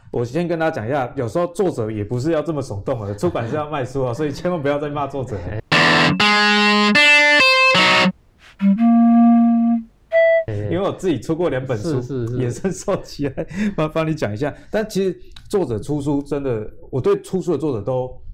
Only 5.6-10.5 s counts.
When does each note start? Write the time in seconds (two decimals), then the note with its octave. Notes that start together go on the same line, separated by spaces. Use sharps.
5.72 E2 D3
6.20 G#3
6.95 D4
7.40 C5
7.75 F#3 D#4
8.61 G3
8.78 A#3
10.12 E5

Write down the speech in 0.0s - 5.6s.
我先跟大家讲一下，有时候作者也不是要这么耸动的， 出版社要卖书啊，所以千万不要再骂作者，